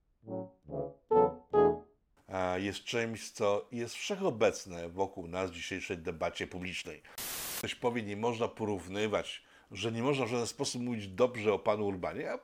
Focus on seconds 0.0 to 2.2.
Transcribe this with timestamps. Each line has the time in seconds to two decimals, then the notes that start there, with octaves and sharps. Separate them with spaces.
0.24 A2 F#3 C#4
0.67 D2 C#3 E3
1.10 E2 C#3 F#3 B3 A4
1.53 E2 B2 A3 D4 G#4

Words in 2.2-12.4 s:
jest czymś, co jest wszechobecne wokół nas w dzisiejszej debacie publicznej. Ktoś powie, nie można porównywać, że nie można w żaden sposób mówić dobrze o panu Urbanie. Ja po